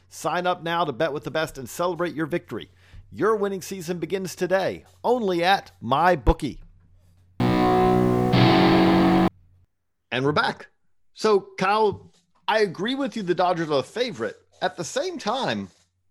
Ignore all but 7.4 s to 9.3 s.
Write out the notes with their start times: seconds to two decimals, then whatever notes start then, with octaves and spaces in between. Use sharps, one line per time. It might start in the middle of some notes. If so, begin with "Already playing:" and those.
Already playing: B2 F#3 B3 F#4
8.33 F#3 C#4 E4 G#4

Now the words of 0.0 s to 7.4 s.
Sign up now to bet with the best and celebrate your victory. Your winning season begins today, only at MyBookie.